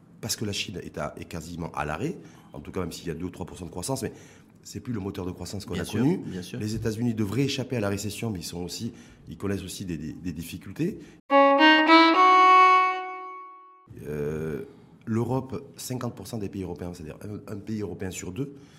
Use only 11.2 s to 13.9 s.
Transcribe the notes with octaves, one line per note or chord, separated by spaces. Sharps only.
C#4
D#4
E4
F#4